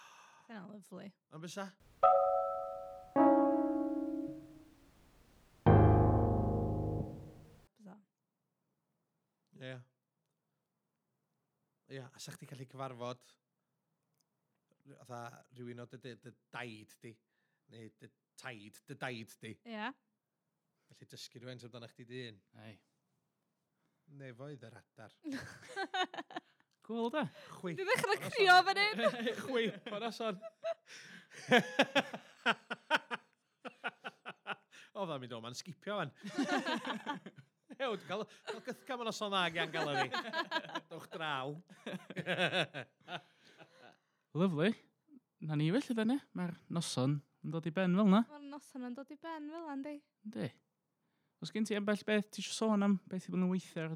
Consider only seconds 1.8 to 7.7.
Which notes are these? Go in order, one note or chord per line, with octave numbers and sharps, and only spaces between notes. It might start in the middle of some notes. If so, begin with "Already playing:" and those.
C#5 E5 F#5 D#6 E6
C#4 D#4 E4
G#1 D#2 A#2 G5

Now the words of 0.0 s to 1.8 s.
Dyna lyflu. Ond fysa?